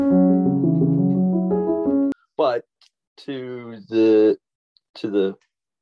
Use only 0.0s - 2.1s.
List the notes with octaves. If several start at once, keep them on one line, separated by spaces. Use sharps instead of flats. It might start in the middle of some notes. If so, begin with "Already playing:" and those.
Already playing: C#4
F#3
G#3
C#3
E3
C#3
F#3
F#3
E4
G#4
E4
C#4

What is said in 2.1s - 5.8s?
but to the to the